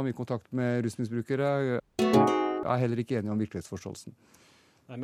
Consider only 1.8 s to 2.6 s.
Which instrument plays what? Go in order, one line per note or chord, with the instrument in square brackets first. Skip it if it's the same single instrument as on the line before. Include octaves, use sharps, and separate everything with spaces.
[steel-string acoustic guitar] A3 B3 [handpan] F#4
[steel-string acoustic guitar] A2 C#3 [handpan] D#4 F#4 G#4
[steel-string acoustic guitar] C4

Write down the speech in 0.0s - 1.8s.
har mye kontakt med rusmisbrukere,